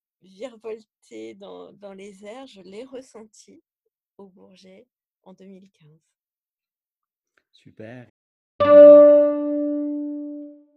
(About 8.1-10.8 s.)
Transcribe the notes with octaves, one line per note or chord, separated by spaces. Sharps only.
D4 D5